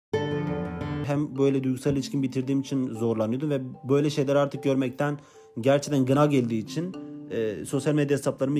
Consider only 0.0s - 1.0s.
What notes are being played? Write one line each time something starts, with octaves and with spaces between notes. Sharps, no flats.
D3 A4
F3
E2
E2
D3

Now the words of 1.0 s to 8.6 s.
hem böyle duygusal ilişkin bitirdiğim için zorlanıyordum ve böyle şeyler artık görmekten gerçekten gına geldiği için e, sosyal medya hesaplarımı